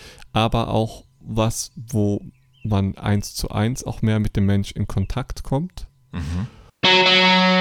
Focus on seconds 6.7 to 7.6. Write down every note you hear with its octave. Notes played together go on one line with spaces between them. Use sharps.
F#3
F#3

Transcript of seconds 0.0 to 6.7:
aber auch was, wo man eins zu eins auch mehr mit dem Mensch in Kontakt kommt mhm.